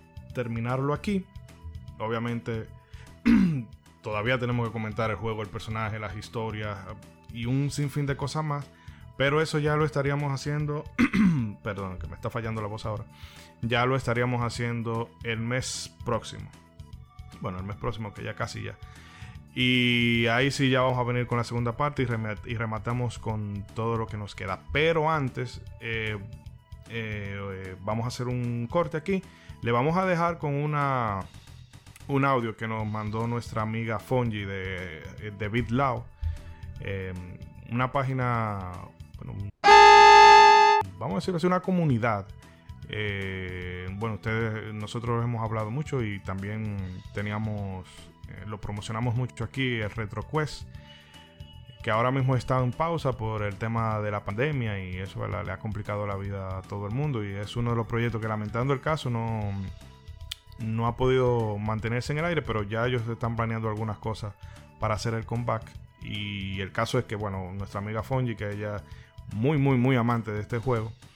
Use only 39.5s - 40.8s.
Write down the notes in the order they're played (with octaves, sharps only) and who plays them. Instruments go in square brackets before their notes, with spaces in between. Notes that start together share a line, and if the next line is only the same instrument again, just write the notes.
[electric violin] G#4 A5